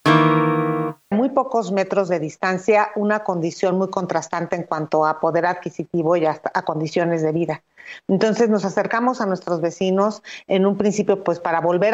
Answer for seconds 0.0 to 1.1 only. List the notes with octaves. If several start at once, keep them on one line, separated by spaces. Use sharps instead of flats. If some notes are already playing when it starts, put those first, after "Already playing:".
D#3 E3 A#3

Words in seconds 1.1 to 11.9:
muy pocos metros de distancia una condición muy contrastante en cuanto a poder adquisitivo y a condiciones de vida. Entonces nos acercamos a nuestros vecinos en un principio pues para volver